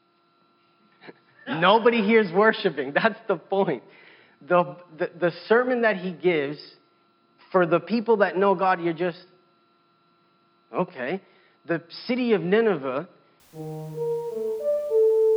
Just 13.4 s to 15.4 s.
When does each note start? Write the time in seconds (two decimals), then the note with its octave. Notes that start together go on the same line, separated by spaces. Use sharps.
13.54 D#3
13.95 A#4
14.31 A3
14.60 D5
14.90 A4